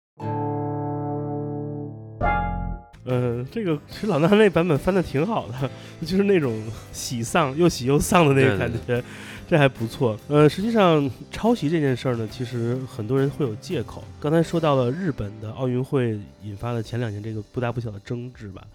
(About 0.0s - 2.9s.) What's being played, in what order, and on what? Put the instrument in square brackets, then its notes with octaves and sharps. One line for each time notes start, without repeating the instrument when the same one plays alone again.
[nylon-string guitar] D2 A2 A5 [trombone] D3
[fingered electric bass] F1 [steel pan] D5 F5 G#5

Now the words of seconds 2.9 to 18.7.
呃，这个其实老衲那版本翻的挺好的，就是那种喜丧又喜又丧的那个对对感觉，这还不错。呃，实际上抄袭这件事儿呢，其实很多人会有借口。刚才说到了日本的奥运会引发了前两年这个不大不小的争执吧。